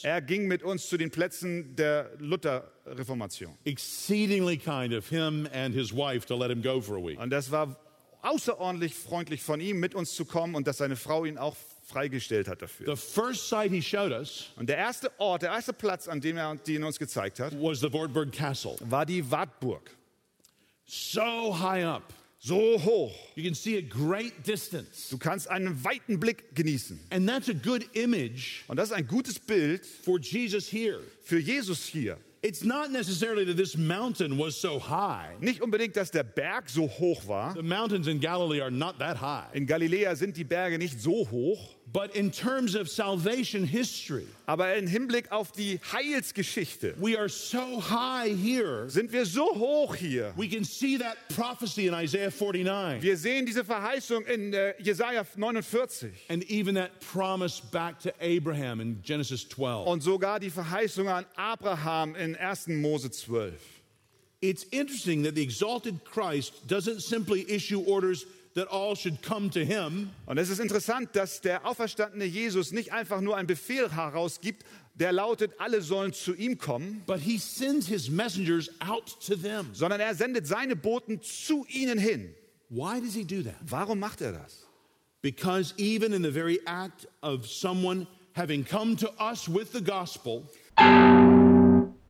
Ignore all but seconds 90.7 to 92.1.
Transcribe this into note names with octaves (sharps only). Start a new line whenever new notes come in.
F#2 B3 G4 G#5 A5